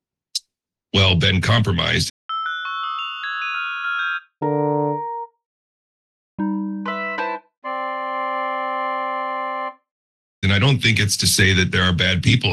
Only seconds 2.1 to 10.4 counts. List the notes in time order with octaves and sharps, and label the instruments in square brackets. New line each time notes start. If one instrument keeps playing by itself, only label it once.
[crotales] E6
F#6
C#6
D#6
F7
G#6
D#7
F6
F6
G6
[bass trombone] D3 [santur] A#4
[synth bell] G3 D#4
[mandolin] B4 E5 [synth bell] C6
[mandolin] E4 C5 A5 [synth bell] B4 G6
[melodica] C4 D5 C6